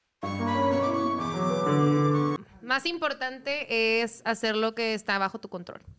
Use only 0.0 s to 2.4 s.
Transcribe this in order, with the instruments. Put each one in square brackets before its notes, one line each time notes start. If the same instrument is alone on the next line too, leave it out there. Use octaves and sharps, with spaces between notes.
[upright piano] G2 [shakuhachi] C#6
[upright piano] A#3
[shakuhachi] B5
[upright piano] C#4
[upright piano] B2 [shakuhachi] C#6
[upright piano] E4 [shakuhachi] D6
[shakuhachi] C#6
[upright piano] B2
[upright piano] E2 [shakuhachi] D6
[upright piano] F#3
B3
D3
B3
D3
[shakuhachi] C#6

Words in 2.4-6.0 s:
más importante es hacer lo que está bajo tu control.